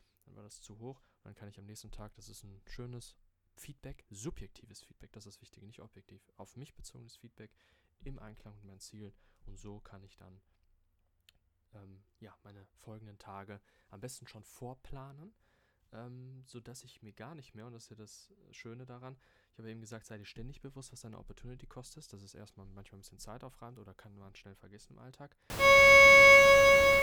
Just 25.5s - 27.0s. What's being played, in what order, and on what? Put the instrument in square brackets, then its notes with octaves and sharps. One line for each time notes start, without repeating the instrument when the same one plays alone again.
[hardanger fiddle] C#5